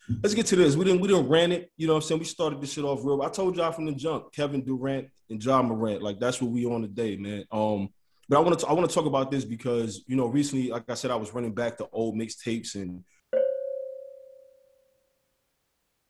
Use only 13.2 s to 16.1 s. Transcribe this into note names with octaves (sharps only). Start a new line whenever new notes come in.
C5 C#5